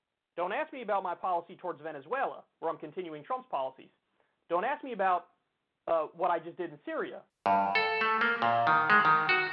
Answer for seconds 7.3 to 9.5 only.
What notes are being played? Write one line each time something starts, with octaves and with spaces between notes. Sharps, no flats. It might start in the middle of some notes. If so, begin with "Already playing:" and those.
G2
A4
A3
A#3
A#2
D#3
G#3
D#3
F#4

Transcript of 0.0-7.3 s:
don't ask me about my policy towards Venezuela, where I'm continuing Trump's policies. Don't ask me about uh, what I just did in Syria